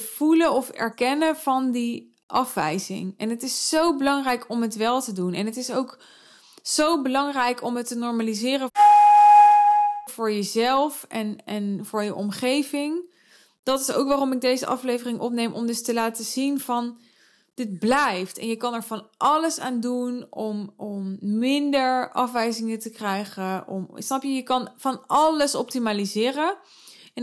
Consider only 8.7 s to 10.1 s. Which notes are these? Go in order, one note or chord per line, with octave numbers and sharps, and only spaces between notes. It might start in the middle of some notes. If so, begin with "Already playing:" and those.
G#5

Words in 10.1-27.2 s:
voor jezelf en, en voor je omgeving. Dat is ook waarom ik deze aflevering opneem, om dus te laten zien van dit blijft. En je kan er van alles aan doen om, om minder afwijzingen te krijgen. Om, snap je, je kan van alles optimaliseren. En